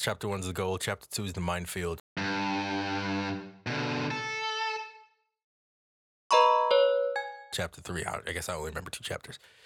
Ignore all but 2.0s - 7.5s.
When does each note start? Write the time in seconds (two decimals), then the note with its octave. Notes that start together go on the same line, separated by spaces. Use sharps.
2.18 G2
3.67 B2 D3
4.11 A4
6.31 B4 D#5 A#5 B5 C#6
6.71 B4 C#5
7.16 G#5 G#6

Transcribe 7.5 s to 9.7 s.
Chapter three, I, I guess I only remember two chapters.